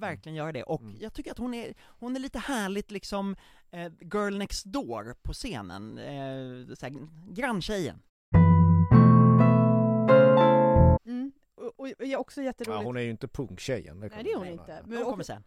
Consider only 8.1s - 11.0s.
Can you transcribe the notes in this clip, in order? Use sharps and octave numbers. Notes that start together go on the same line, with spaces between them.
F#2 E3 F3 B4
F2 B2 E3 A3 C#6
B3 E5
C#3 C5 F6
E4 A5
E1 E2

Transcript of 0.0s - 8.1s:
verkligen göra det, och Mm. jag tycker att hon är, hon är lite härligt liksom, eh, girl next door på scenen, eh, såhär, granntjejen.